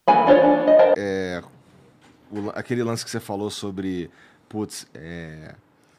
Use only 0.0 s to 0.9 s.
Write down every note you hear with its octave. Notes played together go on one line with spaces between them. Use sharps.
E3 A#3 A4 G#5 B5
D4 F4 C5 C#5
D4
D#5
A#4 C5 G5 A5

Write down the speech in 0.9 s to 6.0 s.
É, o, aquele lance que você falou sobre. Putz, é,